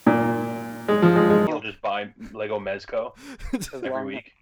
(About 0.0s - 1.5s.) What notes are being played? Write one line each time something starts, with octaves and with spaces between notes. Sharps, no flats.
A#2
G#3
F3
G#3
G#3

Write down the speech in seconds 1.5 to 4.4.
he'll just buy Lego Mezco every long- week.